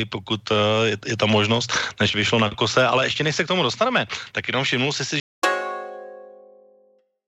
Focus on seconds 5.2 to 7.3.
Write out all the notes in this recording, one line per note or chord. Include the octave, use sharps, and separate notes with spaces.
G#3 C4 F#4 C#5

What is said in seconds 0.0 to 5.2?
pokud uh, je, je ta možnost, než vyšlo na kose. Ale ještě než se k tomu dostaneme, tak jenom všimnul jsi si,